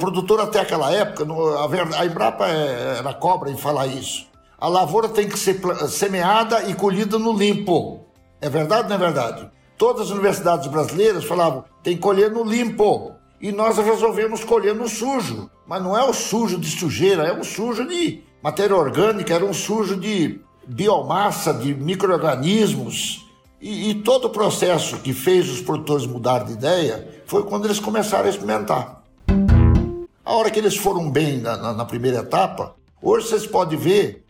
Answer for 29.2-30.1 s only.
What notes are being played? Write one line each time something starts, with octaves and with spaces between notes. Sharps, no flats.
G3
A#1 E2
F4